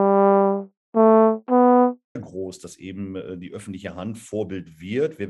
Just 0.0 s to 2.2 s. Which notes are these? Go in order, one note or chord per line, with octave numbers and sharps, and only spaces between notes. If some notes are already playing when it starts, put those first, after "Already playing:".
Already playing: G3
A3
B3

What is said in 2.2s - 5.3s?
groß, dass eben äh, die öffentliche Hand Vorbild wird. Wir